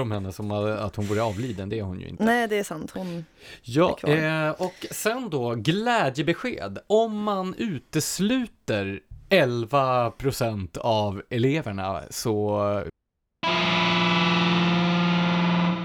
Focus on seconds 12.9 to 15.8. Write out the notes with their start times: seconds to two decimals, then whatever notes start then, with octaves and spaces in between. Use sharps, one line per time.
13.44 F3 E4